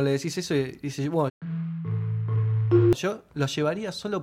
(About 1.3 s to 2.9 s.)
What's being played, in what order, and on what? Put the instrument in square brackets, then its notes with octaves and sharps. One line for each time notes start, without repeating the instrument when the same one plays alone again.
[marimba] E3
A2
A2
A2 F4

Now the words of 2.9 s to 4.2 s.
yo lo llevaría solo